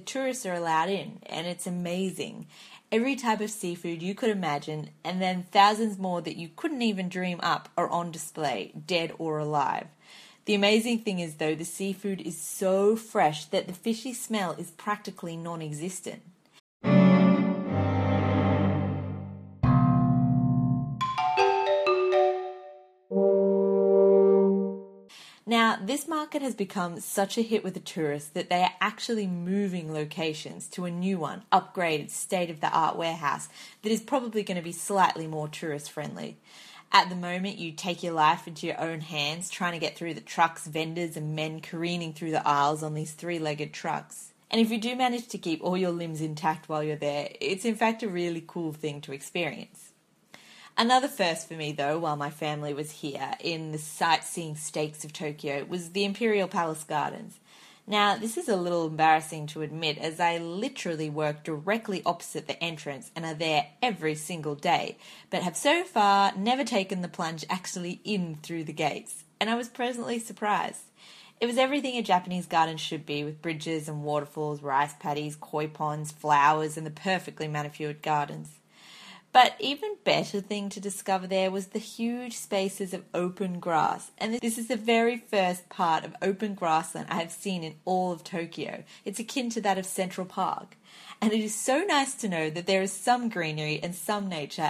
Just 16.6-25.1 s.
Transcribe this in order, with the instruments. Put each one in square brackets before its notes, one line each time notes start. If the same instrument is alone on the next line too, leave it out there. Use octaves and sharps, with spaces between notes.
[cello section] C#3 F#3 G3 A3 D4
G2 D3 D#3 C4
[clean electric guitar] C#2 [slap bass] B2 D3 F3
[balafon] C6
F#5 A5
G4 B4 G5 A5
D5
F#4
D5 F#5
[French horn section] G3 A#4